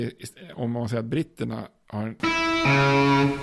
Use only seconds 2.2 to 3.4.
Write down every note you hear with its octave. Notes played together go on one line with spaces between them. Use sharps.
E4
C#3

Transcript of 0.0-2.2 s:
det, om man säger att britterna har,